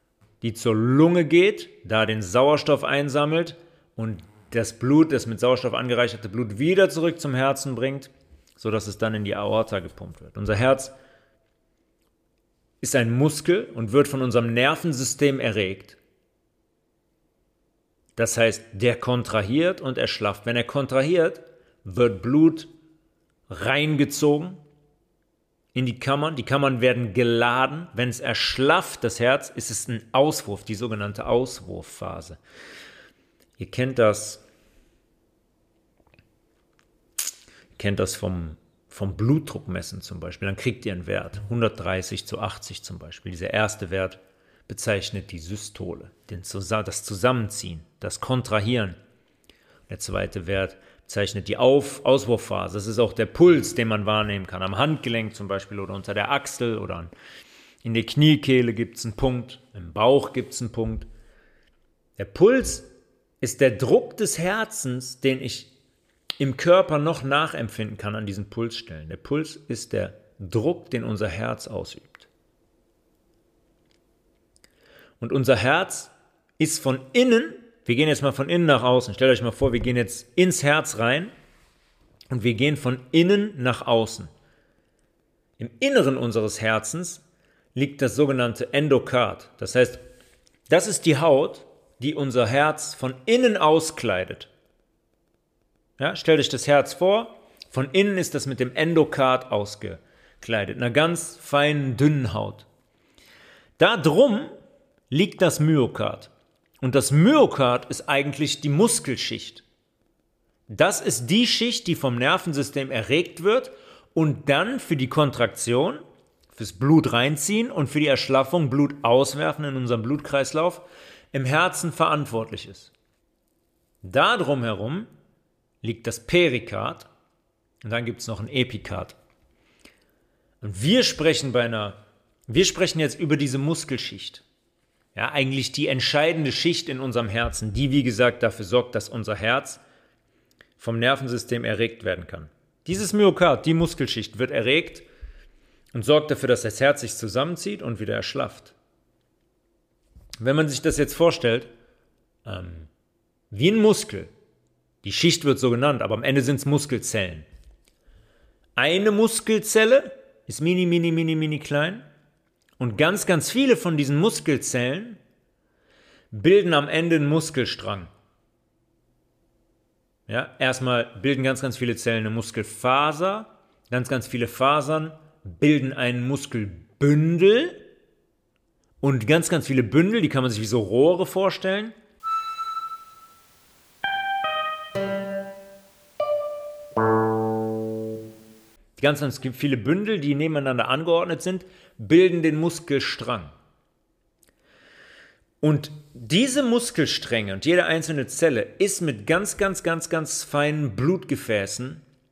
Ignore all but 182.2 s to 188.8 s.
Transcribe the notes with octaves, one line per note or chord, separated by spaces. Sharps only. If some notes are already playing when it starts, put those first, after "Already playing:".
E6
G5
D#5
G3
D5
A2